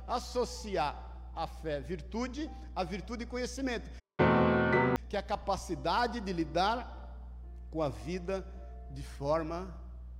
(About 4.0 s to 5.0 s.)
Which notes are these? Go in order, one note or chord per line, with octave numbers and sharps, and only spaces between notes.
E2 B2 A3 C4
C3 F#3 B3 B6